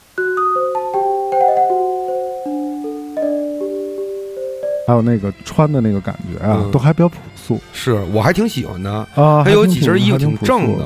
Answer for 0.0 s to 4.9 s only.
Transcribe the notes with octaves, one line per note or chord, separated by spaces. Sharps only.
F#4 F#6
D#6
C5
A5
G4 G5
C5 G5
F#5
D#5
F#5
F#4
C5
D4
A4
D#5
D4 D5
G4
G4
C5
D5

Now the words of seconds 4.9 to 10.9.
还有那个穿的那个感觉啊，嗯。都还比较朴素。是我还挺喜欢的。啊。还有挺几身衣服还挺挺正的。